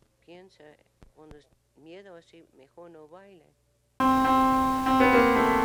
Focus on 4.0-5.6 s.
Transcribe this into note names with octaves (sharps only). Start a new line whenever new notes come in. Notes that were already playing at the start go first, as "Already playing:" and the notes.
Already playing: C4
C4
C4
B3
A#3
A3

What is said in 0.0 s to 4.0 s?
pienso cuando es miedo así, mejor no baile.